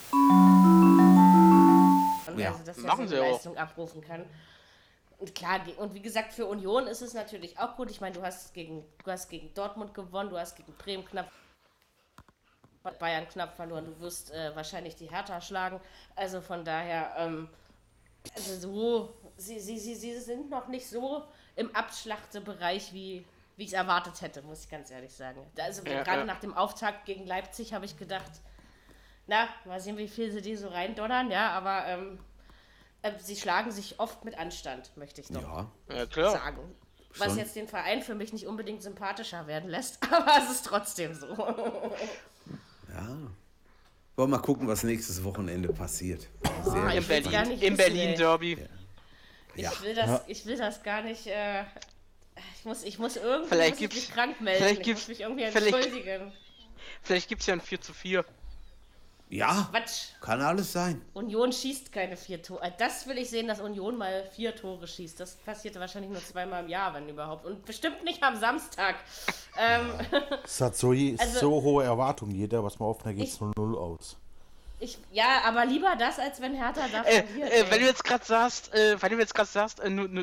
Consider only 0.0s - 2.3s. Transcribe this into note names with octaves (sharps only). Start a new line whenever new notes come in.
C#4 B5
F#3
F#3
E4
C#4
F#3
F#3 A5
E4
C#4
F#3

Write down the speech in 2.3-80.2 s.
Und Ja, also, dass er machen so sie eine auch. Leistung abrufen kann. Und klar, und wie gesagt, für Union ist es natürlich auch gut. Ich meine, du hast gegen, du hast gegen Dortmund gewonnen, du hast gegen Bremen knapp Bayern knapp verloren. Du wirst äh, wahrscheinlich die Hertha schlagen. Also von daher, ähm, also so, sie, sie, sie, sie sind noch nicht so im Abschlachtebereich, wie, wie ich es erwartet hätte, muss ich ganz ehrlich sagen. Also Ja, gerade ja. nach dem Auftakt gegen Leipzig habe ich gedacht, na, mal sehen, wie viel sie die so reindonnern, ja, aber ähm, äh, sie schlagen sich oft mit Anstand, möchte ich doch Ja. Ja, klar. sagen. Was Schon. jetzt den Verein für mich nicht unbedingt sympathischer werden lässt, aber es ist trotzdem so. ja. Wollen wir mal gucken, was nächstes Wochenende passiert. Ich Im gar Berlin, nicht im wissen, Berlin. Derby. Ja. Ich, will das, ich will das gar nicht. Äh, ich, muss, ich muss irgendwie Vielleicht muss mich krank melden. vielleicht ich muss mich irgendwie vielleicht- entschuldigen. Vielleicht gibt es ja ein 4 zu 4. Ja, Quatsch. kann alles sein. Union schießt keine vier Tore. Das will ich sehen, dass Union mal vier Tore schießt. Das passiert wahrscheinlich nur zweimal im Jahr, wenn überhaupt. Und bestimmt nicht am Samstag. Ähm, Es hat so, Also- so hohe Erwartungen jeder, was man auf, da geht es Ich- 0-0 aus. ich, ja, aber lieber das, als wenn Hertha da Äh, verliert. äh, weil du jetzt gerade sagst, äh, weil du jetzt gerade sagst, äh, nur, nur,